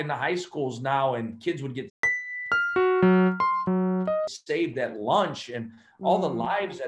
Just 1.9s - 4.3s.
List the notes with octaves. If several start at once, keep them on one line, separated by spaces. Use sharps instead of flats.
B6
F6
F#4
F#3
C6
F#3
D#5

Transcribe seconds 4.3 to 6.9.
saved at lunch and mm. all the mm. lives that